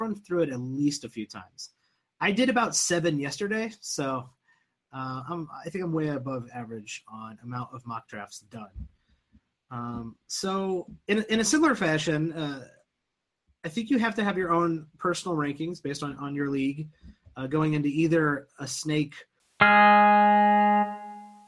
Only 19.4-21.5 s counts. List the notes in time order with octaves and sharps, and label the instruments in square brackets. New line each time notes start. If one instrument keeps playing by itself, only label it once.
[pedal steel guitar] G#3 G#4 F6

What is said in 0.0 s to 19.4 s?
run through it at least a few times. I did about seven yesterday, so uh, I'm I think I'm way above average on amount of mock drafts done. Um, so in in a similar fashion, uh, I think you have to have your own personal rankings based on on your league, uh, going into either a snake